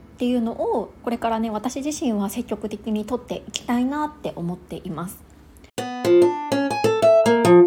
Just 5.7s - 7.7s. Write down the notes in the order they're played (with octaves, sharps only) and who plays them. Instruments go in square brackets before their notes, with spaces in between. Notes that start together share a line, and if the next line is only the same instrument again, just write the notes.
[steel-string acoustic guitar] B3
F3
D4
C#4
G#5
A4
E5
A#3
F3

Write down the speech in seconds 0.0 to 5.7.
ていうのをこれからね私自身は積極的に取っていきたいなって思っています。